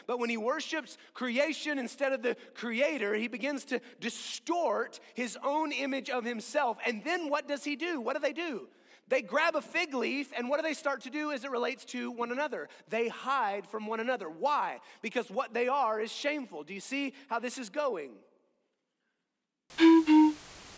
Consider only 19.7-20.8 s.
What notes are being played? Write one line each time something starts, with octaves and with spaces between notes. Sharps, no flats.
E4
D#4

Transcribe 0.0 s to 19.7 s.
But when he worships creation instead of the creator, he begins to distort his own image of himself. And then what does he do? What do they do? They grab a fig leaf, and what do they start to do as it relates to one another? They hide from one another. Why? Because what they are is shameful. Do you see how this is going?